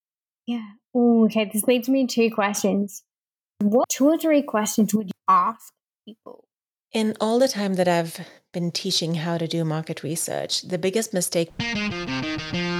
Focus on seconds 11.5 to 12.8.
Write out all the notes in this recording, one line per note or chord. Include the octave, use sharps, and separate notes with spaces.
A#3
G#3
F3
C3
D#3
D#3
F3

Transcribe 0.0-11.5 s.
Yeah. Okay. This leads me to two questions. What two or three questions would you ask people? In all the time that I've been teaching how to do market research, the biggest mistake